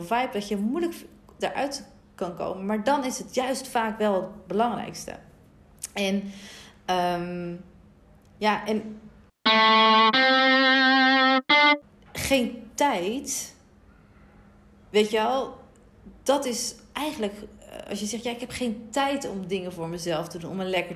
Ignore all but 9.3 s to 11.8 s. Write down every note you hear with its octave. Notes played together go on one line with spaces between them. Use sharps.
A3
C4
D4